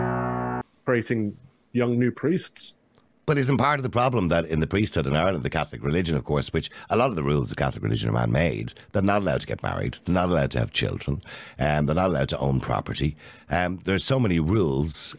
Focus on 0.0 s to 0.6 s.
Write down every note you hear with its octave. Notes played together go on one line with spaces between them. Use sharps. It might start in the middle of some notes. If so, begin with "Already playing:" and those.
Already playing: B1 B2 F#3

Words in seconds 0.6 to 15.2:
creating young new priests. But isn't part of the problem that in the priesthood in Ireland, the Catholic religion, of course, which a lot of the rules of Catholic religion are man made, they're not allowed to get married, they're not allowed to have children, um, they're not allowed to own property. Um, there's so many rules.